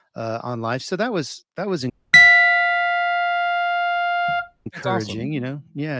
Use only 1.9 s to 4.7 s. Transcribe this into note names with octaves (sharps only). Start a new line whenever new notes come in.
F5 B6